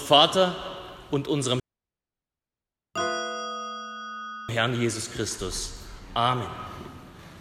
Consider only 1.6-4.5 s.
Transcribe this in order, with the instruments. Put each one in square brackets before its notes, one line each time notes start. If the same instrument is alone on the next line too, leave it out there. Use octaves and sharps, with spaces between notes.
[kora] A3 F4 B4 [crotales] D#6 F#6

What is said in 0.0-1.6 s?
Vater und unserem